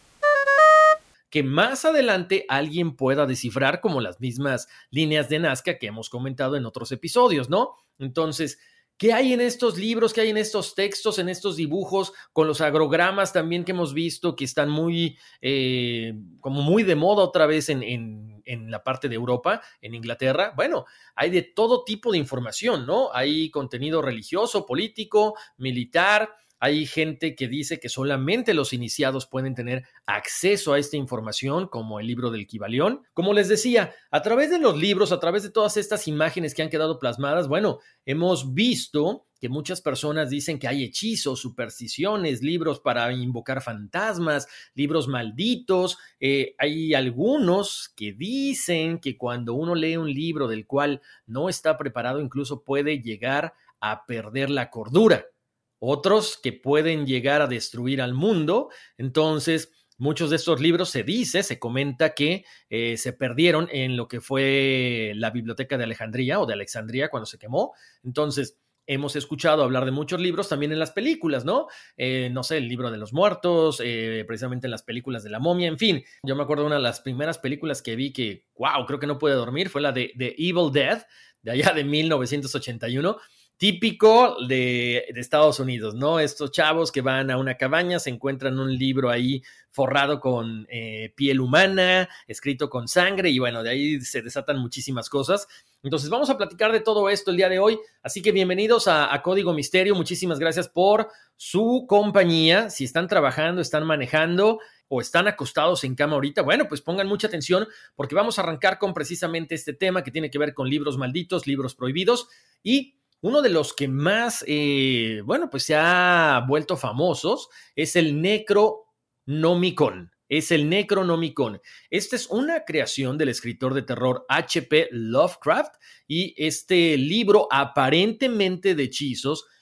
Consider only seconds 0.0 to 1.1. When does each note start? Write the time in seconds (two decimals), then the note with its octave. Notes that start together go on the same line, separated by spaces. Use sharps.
0.23 D5
0.35 C#5
0.46 C#5
0.58 D#5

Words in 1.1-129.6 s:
que más adelante alguien pueda descifrar como las mismas líneas de Nazca que hemos comentado en otros episodios, ¿no? Entonces, ¿Qué hay en estos libros? ¿Qué hay en estos textos, en estos dibujos, con los agrogramas también que hemos visto que están muy, eh, como muy de moda otra vez en, en, en, la parte de Europa, en Inglaterra? Bueno, hay de todo tipo de información, ¿no? Hay contenido religioso, político, militar, hay gente que dice que solamente los iniciados pueden tener acceso a esta información, como el libro del Kibalión. Como les decía, a través de los libros, a través de todas estas imágenes que han quedado plasmadas, bueno, hemos visto que muchas personas dicen que hay hechizos, supersticiones, libros para invocar fantasmas, libros malditos. Eh, hay algunos que dicen que cuando uno lee un libro del cual no está preparado, incluso puede llegar a perder la cordura otros que pueden llegar a destruir al mundo. Entonces, muchos de estos libros se dice, se comenta que eh, se perdieron en lo que fue la biblioteca de Alejandría o de Alexandría cuando se quemó. Entonces, hemos escuchado hablar de muchos libros también en las películas, ¿no? Eh, no sé, el libro de los muertos, eh, precisamente en las películas de la momia, en fin. Yo me acuerdo de una de las primeras películas que vi que, wow, creo que no puede dormir, fue la de, de Evil Dead, de allá de 1981 típico de, Estados Unidos, ¿no? Estos chavos que van a una cabaña, se encuentran un libro ahí forrado con eh, piel humana, escrito con sangre, y bueno, de ahí se desatan muchísimas cosas. Entonces, vamos a platicar de todo esto el día de hoy. Así que bienvenidos a, a Código Misterio. Muchísimas gracias por su compañía. Si están trabajando, están manejando o están acostados en cama ahorita, bueno, pues pongan mucha atención porque vamos a arrancar con precisamente este tema que tiene que ver con libros malditos, libros prohibidos y uno de los que más, eh, bueno, pues se ha vuelto famosos es el Necronomicon. Es el Necronomicon. Esta es una creación del escritor de terror H.P. Lovecraft y este libro aparentemente de hechizos